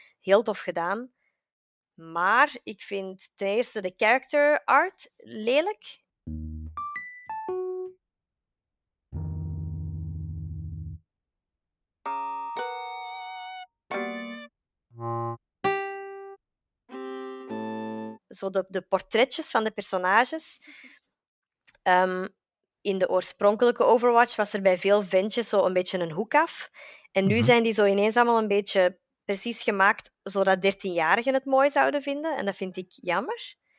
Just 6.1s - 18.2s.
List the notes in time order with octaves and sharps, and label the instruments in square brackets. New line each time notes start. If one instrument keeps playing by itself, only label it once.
[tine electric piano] D#2
D6
B6
A5
F#4
[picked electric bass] D1 F2 D#3
[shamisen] C#3 [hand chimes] A#5 D6 D#6
[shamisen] A#4 B4 [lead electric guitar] F#5
[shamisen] G3 B3 F#4 [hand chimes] A#3 A6 C#7 [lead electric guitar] D5
[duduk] A#2
[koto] G4
[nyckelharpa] C4 G4
[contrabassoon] A2 [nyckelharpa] A5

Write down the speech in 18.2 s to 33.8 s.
Zo de, de portretjes van de personages. Um, in de oorspronkelijke Overwatch was er bij veel ventjes zo een beetje een hoek af. En nu mhm. zijn die zo ineens allemaal een beetje precies gemaakt zodat 13-jarigen het mooi zouden vinden. En dat vind ik jammer.